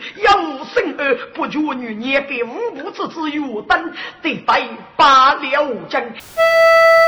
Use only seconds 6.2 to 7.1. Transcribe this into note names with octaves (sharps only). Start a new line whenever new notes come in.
E5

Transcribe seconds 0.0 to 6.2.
要无生儿，不觉女年给五步之子有等，得拜八了将，